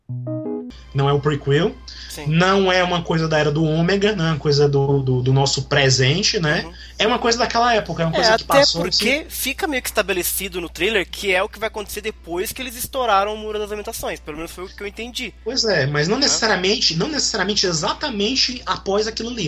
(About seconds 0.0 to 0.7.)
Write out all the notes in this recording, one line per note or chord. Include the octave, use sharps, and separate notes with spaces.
B2
D#4 D#5
B3 G#4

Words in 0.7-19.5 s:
não é o prequel. Sim. Não é uma coisa da era do Ômega, não é uma coisa do, do, do nosso presente, né? Uhum. É uma coisa daquela época, é uma é, coisa que passou. Até porque fica meio que estabelecido no trailer que é o que vai acontecer depois que eles estouraram o Muro das Lamentações. Pelo menos foi o que eu entendi. Pois é, mas não necessariamente, não necessariamente exatamente após aquilo ali.